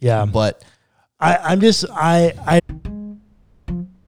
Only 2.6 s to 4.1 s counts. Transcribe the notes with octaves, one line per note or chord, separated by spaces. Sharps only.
D#3
G#3
F3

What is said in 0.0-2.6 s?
Yeah. but I, I'm just I I